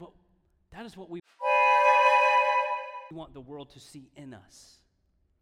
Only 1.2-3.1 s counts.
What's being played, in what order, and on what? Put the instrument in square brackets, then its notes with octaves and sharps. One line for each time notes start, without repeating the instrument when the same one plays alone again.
[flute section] C5 D5 G#5 B5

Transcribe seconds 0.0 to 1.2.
what that is what we